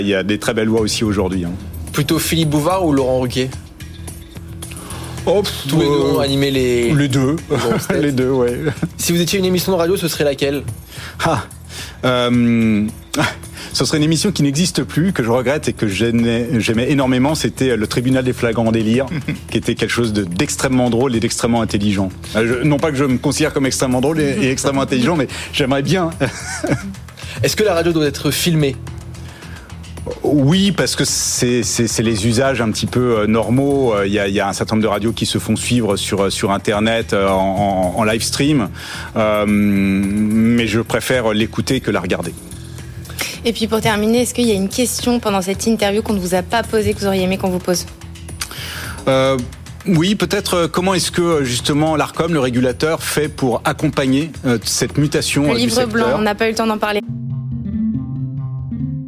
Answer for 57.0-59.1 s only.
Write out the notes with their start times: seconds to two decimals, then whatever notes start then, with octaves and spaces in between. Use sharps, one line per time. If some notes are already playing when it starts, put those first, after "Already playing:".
Already playing: A#3
57.08 C3
57.30 C3
57.51 E2 A#3
57.65 G3
57.73 E2 A3
57.94 C3 C4
58.16 C3 C4
58.37 C3
58.59 E2
58.71 A#3
58.79 D3 C4